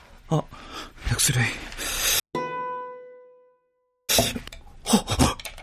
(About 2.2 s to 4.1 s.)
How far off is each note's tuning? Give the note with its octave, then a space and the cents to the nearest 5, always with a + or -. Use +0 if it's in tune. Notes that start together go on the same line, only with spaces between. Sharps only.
B4 +20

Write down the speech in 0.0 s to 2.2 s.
아, 엑스레이.